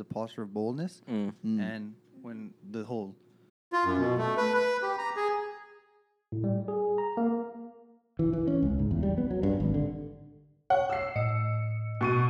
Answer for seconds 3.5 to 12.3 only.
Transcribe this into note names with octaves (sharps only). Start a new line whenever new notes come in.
F4
F#2
B2
A3
B4
B4
G4
A#5
G#4
A2
G3
G#4
A#5
A#3
E3
E3
C#4
C#2
G#2
E2
G3
B3
F#3
G2
G#1
D3
C#5 F#5
E6 C7
A2 D#5 C#7
B2 C#6 D#7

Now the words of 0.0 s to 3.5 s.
posture of boldness. Mm. Mm. And when the whole,